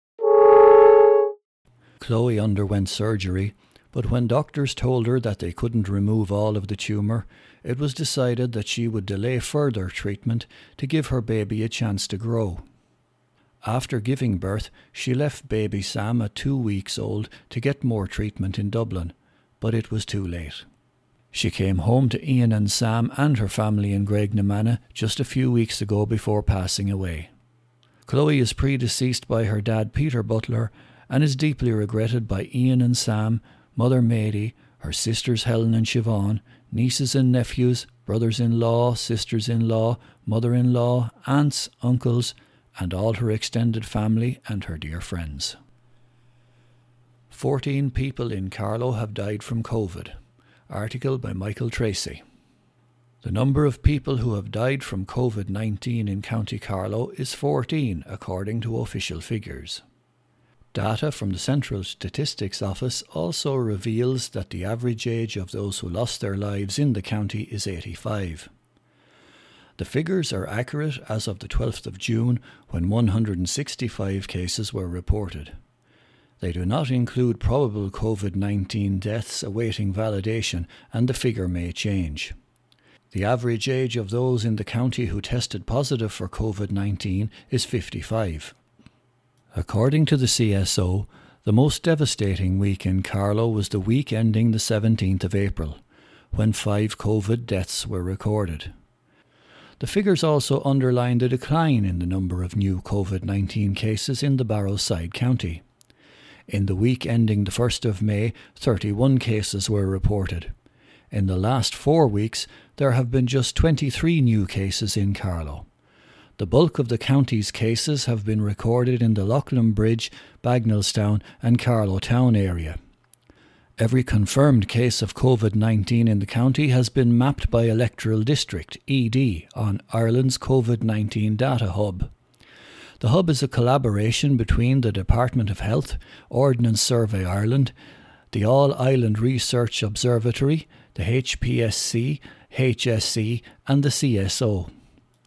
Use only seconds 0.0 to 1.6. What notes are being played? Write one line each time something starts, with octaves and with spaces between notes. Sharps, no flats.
G#4 A4 C#5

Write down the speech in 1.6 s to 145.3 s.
Chloe underwent surgery, but when doctors told her that they couldn't remove all of the tumour, it was decided that she would delay further treatment to give her baby a chance to grow. After giving birth, she left baby Sam at two weeks old to get more treatment in Dublin, but it was too late. She came home to Ian and Sam and her family in Graiguenamanagh just a few weeks ago before passing away. Chloe is predeceased by her dad Peter Butler and is deeply regretted by Ian and Sam, mother Mady, her sisters Helen and Siobhan, nieces and nephews, brothers in law, sisters in law, mother in law, aunts, uncles, and all her extended family and her dear friends. 14 people in Carlow have died from COVID. Article by Michael Tracy. The number of people who have died from COVID 19 in County Carlow is 14, according to official figures. Data from the Central Statistics Office also reveals that the average age of those who lost their lives in the county is 85. The figures are accurate as of the 12th of June when 165 cases were reported. They do not include probable COVID 19 deaths awaiting validation, and the figure may change. The average age of those in the county who tested positive for COVID 19 is 55. According to the CSO, the most devastating week in Carlow was the week ending the 17th of April, when five COVID deaths were recorded. The figures also underline the decline in the number of new COVID 19 cases in the Barrowside County. In the week ending the 1st of May, 31 cases were reported. In the last four weeks, there have been just 23 new cases in Carlow. The bulk of the county's cases have been recorded in the Loughlin Bridge, Bagenalstown, and Carlow Town area. Every confirmed case of COVID 19 in the county has been mapped by Electoral District ED on Ireland's COVID 19 Data Hub. The hub is a collaboration between the Department of Health, Ordnance Survey Ireland, the All Island Research Observatory, the HPSC, HSE, and the CSO.